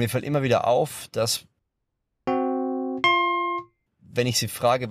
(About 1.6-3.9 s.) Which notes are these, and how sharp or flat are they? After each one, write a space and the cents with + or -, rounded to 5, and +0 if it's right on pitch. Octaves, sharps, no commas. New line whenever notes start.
C4 +0 F#4 +0
F4 -20 C6 +30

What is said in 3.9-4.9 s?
wenn ich sie frage,